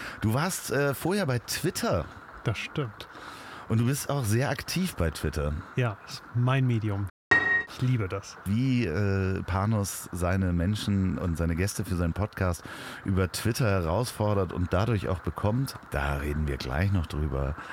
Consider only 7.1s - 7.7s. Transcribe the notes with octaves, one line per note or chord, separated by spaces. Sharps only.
A#6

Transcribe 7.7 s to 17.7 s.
Ich liebe das. Wie äh, Panos seine Menschen und seine Gäste für seinen Podcast über Twitter herausfordert und dadurch auch bekommt, da reden wir gleich noch drüber.